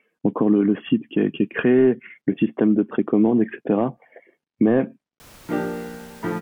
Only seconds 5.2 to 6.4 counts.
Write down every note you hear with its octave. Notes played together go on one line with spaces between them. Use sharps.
F3 A#3 D4 G4
A2 F3 A3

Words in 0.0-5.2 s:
encore le, le site qui est, qui est, créé, le système de précommande, etc. Mais